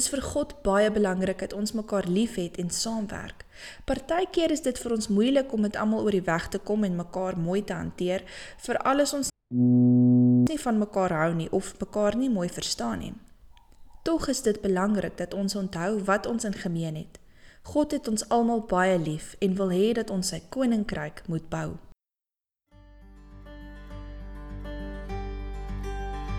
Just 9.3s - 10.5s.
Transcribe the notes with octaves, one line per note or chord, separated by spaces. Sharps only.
B2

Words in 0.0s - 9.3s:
is vir God baie belangrik dat ons mekaar liefhet en saamwerk. Partykeer is dit vir ons moeilik om met almal oor die weg te kom en mekaar mooi te hanteer, veral as ons